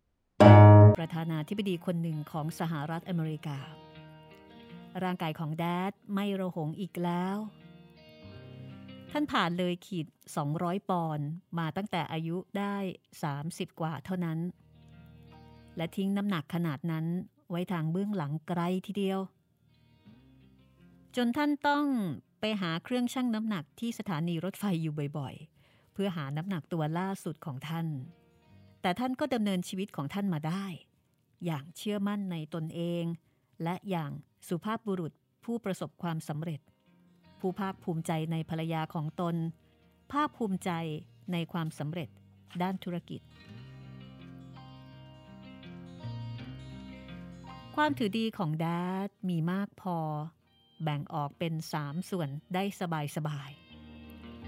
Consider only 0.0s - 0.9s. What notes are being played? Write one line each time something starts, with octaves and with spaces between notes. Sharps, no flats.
G#2